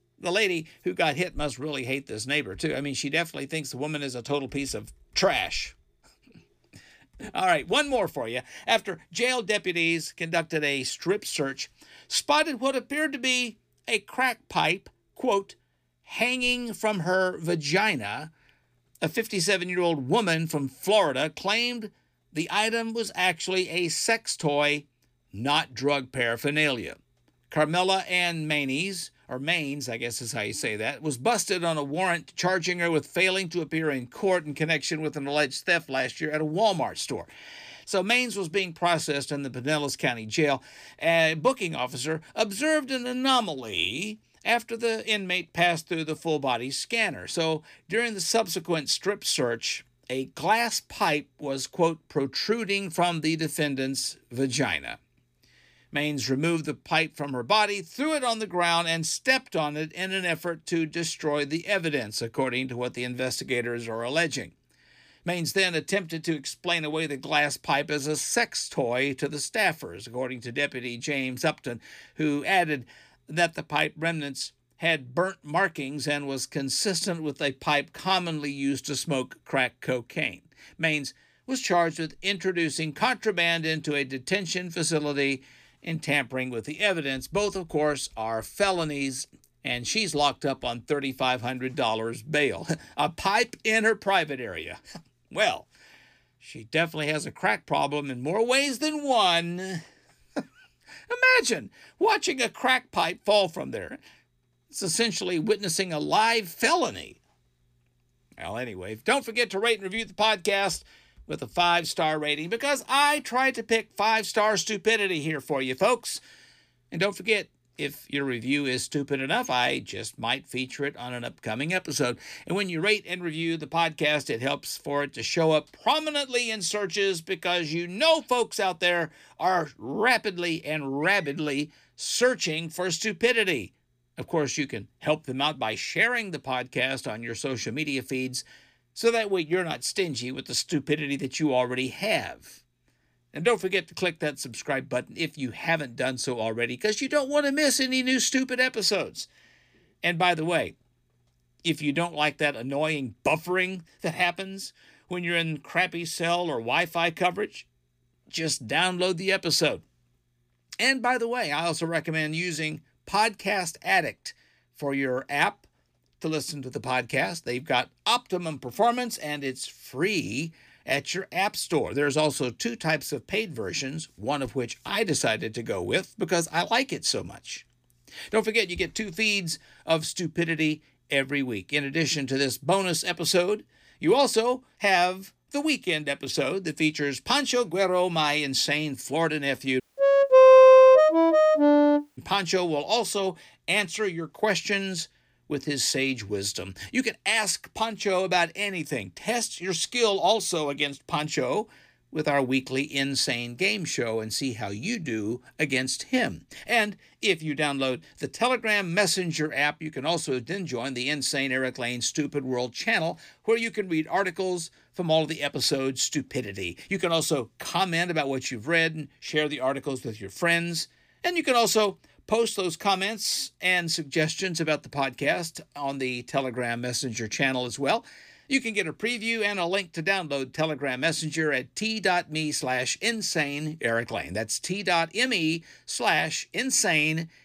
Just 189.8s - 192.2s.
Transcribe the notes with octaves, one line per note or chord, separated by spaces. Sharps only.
C#5
C5
D#5
E4
D#5
D4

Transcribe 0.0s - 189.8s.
The lady who got hit must really hate this neighbor, too. I mean, she definitely thinks the woman is a total piece of trash. All right, one more for you. After jail deputies conducted a strip search, spotted what appeared to be a crack pipe, quote, hanging from her vagina, a 57 year old woman from Florida claimed the item was actually a sex toy, not drug paraphernalia. Carmela Ann Maines, or Maines, I guess is how you say that, was busted on a warrant charging her with failing to appear in court in connection with an alleged theft last year at a Walmart store. So Maines was being processed in the Pinellas County Jail. A booking officer observed an anomaly after the inmate passed through the full body scanner. So during the subsequent strip search, a glass pipe was, quote, protruding from the defendant's vagina. Maines removed the pipe from her body, threw it on the ground, and stepped on it in an effort to destroy the evidence, according to what the investigators are alleging. Maines then attempted to explain away the glass pipe as a sex toy to the staffers, according to Deputy James Upton, who added that the pipe remnants had burnt markings and was consistent with a pipe commonly used to smoke crack cocaine. Maines was charged with introducing contraband into a detention facility and tampering with the evidence. Both, of course, are felonies, and she's locked up on $3,500 bail. a pipe in her private area. well, she definitely has a crack problem in more ways than one. Imagine watching a crack pipe fall from there. It's essentially witnessing a live felony. Well, anyway, don't forget to rate and review the podcast with a five star rating because I tried to pick five star stupidity here for you, folks. And don't forget, if your review is stupid enough, I just might feature it on an upcoming episode. And when you rate and review the podcast, it helps for it to show up prominently in searches because you know folks out there are rapidly and rabidly searching for stupidity. Of course, you can help them out by sharing the podcast on your social media feeds so that way you're not stingy with the stupidity that you already have. And don't forget to click that subscribe button if you haven't done so already, because you don't want to miss any new stupid episodes. And by the way, if you don't like that annoying buffering that happens when you're in crappy cell or Wi Fi coverage, just download the episode. And by the way, I also recommend using Podcast Addict for your app to listen to the podcast. They've got optimum performance and it's free at your app store. There's also two types of paid versions, one of which I decided to go with because I like it so much. Don't forget, you get two feeds of stupidity every week. In addition to this bonus episode, you also have the weekend episode that features Pancho Guerrero, my insane Florida nephew.